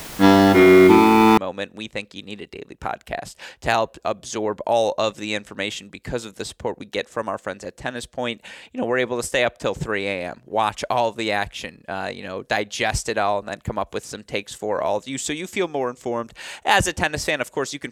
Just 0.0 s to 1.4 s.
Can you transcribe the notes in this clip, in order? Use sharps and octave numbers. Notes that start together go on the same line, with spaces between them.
G2
F#2
A2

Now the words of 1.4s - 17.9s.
moment. We think you need a daily podcast to help absorb all of the information because of the support we get from our friends at Tennis Point. You know, we're able to stay up till 3 a.m., watch all the action, uh, you know, digest it all, and then come up with some takes for all of you so you feel more informed as a tennis fan. Of course, you can